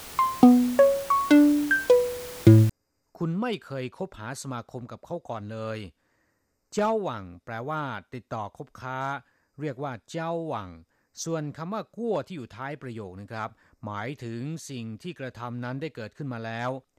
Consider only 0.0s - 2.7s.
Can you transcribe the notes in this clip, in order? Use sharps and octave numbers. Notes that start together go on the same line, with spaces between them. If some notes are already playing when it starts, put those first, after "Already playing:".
C6
B3
C#5
C#6
D4
G6
B4
A2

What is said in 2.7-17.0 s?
คุณไม่เคยคบหาสมาคมกับเขาก่อนเลยเจ้าหวังแปลว่าติดต่อคบค้าเรียกว่าเจ้าหวังส่วนคำว่ากั้วที่อยู่ท้ายประโยคนะครับหมายถึงสิ่งที่กระทำนั้นได้เกิดขึ้นมาแล้ว